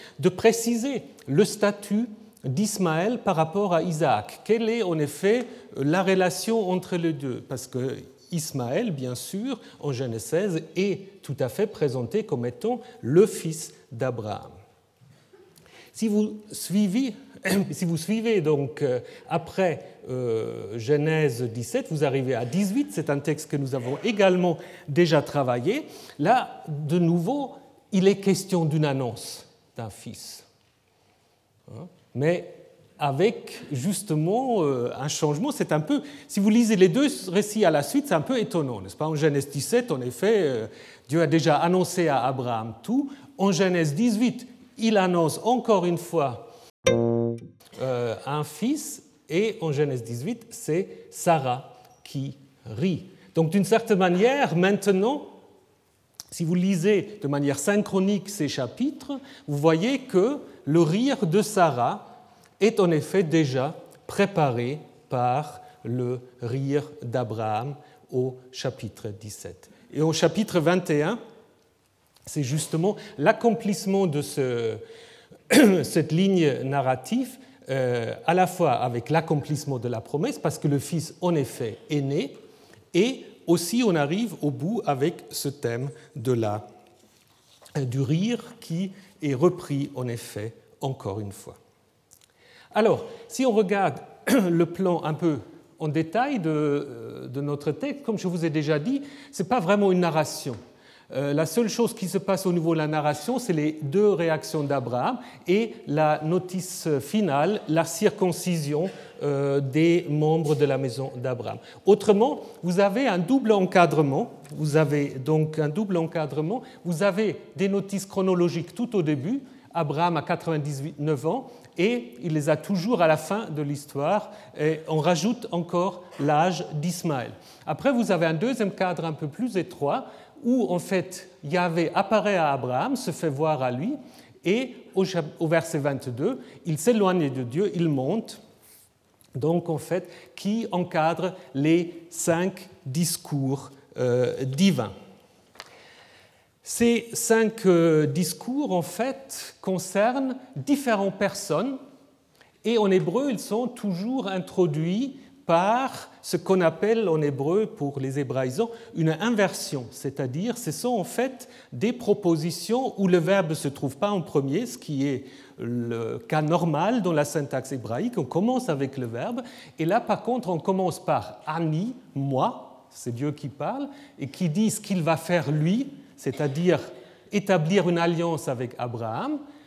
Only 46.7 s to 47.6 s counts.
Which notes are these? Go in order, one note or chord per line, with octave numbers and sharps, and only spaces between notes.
A#2 C5